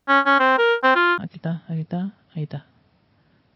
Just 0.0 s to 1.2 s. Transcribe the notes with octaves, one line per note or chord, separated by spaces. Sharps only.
C#4
C#4
C4
A#4
C4
F4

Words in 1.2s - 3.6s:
aquí está, aquí está, ahí está.